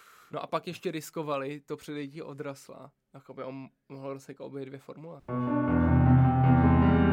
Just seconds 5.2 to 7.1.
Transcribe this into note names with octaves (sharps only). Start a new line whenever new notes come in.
B2
D4
E2
C3
C3
C3
E2
G#3
G3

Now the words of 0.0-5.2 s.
No a pak ještě riskovali to předejítí odrasla. Jakoby on mohl rozsekat obě dvě formule.